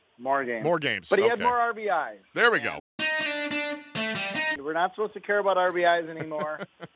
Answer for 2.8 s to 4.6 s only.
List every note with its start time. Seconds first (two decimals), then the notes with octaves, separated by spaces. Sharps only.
3.00 D#4
3.21 D#4
3.26 D4
3.51 D4
3.97 A3
4.15 G3
4.35 D#4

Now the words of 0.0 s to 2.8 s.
More games. More games. But he okay. had more RBIs. There we go.